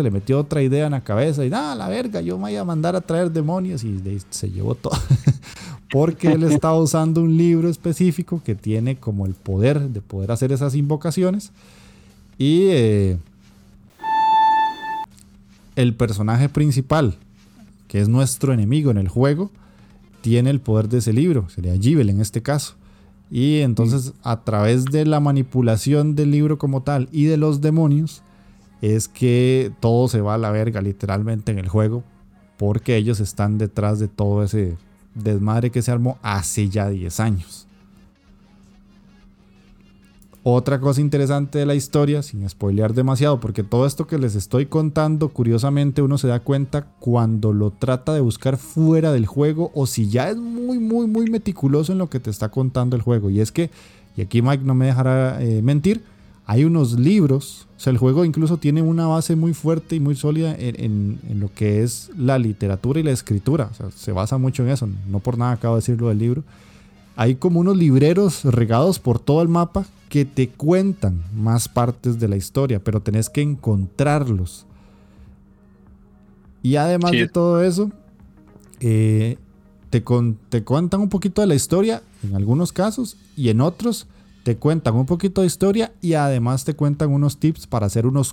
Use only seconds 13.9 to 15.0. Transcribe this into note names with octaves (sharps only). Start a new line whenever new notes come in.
A5